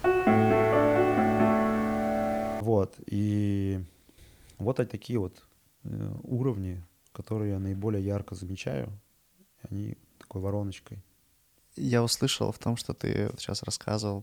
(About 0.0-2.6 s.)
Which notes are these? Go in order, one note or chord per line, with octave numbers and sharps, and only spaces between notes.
F#4
A2
A3
D4
F#4
A2
A3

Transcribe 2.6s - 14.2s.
вот, и вот такие вот э, уровни, которые я наиболее ярко замечаю, они такой вороночкой. Я услышал в том, что ты сейчас рассказывал